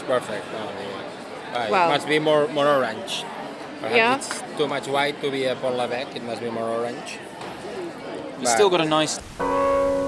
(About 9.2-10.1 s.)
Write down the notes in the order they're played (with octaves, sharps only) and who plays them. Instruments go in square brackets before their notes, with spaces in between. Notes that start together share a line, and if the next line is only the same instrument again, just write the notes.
[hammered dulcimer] F#2 B4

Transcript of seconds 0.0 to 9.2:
perfect. No, yeah. Uh, Well- it must be more more orange. Perhaps Yeah. it's too much white to be a Pont l'Evêque. It must be more orange. It's still got a nice,